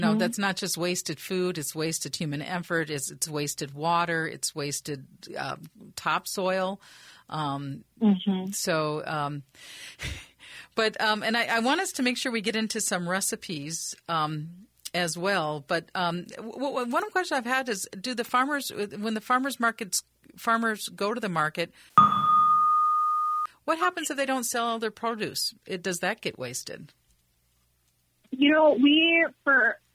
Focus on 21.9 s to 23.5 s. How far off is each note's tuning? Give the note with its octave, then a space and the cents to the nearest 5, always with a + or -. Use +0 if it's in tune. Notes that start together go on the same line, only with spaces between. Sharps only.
D#6 -20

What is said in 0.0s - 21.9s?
know that's not just wasted food; it's wasted human effort, it's, it's wasted water, it's wasted uh, topsoil. Um, So, um, but um, and I, I want us to make sure we get into some recipes. Um, as well, but um, w- w- one question I've had is: Do the farmers, when the farmers markets, farmers go to the market,